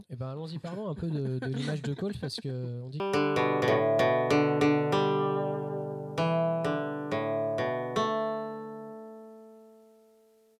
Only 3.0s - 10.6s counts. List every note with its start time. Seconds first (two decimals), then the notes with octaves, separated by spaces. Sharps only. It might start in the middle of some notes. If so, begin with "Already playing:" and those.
Already playing: G3
3.13 D3
3.36 B2
3.62 B2
3.68 A2
3.99 B2
4.30 D3
4.61 D3
4.92 G3
6.18 E3
6.64 D3
7.11 A2
7.58 B2
7.96 A3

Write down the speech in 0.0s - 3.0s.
hein. Eh ben allons-y, parlons un peu de, de l'image de Calls parce que on dit